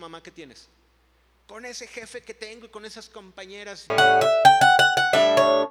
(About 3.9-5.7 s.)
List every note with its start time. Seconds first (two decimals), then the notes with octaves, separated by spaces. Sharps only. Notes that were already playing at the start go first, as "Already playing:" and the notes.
Already playing: A2 G3 C#4
3.98 F#5
4.21 E5
4.45 G5
4.61 F#5
4.79 F#5
4.97 F#5
5.13 A2 G3 D4 E5
5.37 C#5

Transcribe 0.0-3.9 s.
mamá que tienes. Con ese jefe que tengo y con esas compañeras